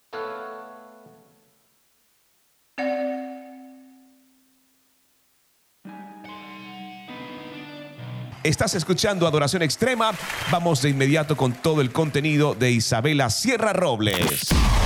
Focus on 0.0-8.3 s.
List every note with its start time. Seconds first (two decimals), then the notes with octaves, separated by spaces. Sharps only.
0.13 A3 B3 A4 C#5 F5 F#5
2.78 C4 D5 F#5
5.85 G3 D#4 G#5
6.26 F#5 C6
7.08 D3 B3 D#4 B4
7.53 D4
7.98 B1